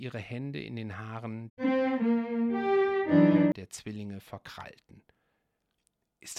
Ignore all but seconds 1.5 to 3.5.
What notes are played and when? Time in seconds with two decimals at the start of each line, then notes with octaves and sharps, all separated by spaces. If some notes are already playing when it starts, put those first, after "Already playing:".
1.62 C4
2.02 A#3
2.51 G4
3.07 F#2 E3 D4 D#4